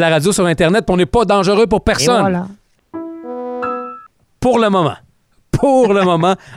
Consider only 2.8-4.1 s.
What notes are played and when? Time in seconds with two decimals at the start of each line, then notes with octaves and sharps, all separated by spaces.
2.94 E4
3.24 B3
3.62 D#6 E6 G#6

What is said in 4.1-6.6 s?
Pour le moment. Pour le moment.